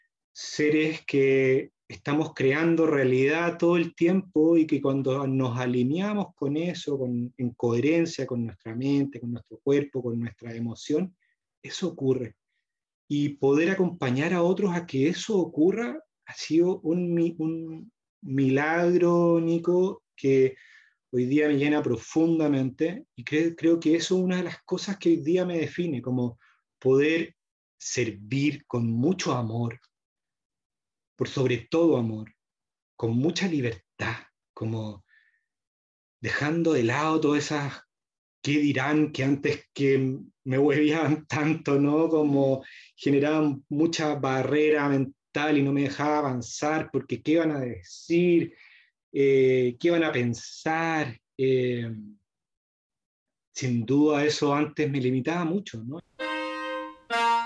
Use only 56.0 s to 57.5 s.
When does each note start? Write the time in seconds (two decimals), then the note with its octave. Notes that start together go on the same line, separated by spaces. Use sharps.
56.19 D#4 C5
57.11 A#3